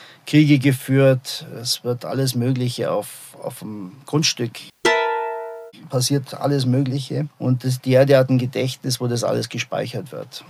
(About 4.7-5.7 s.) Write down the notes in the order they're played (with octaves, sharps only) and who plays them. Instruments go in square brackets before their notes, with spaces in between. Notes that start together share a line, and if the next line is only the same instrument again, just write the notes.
[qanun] A#4 B4 E5 A5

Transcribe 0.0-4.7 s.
Kriege geführt, es wird alles Mögliche auf, auf dem Grundstück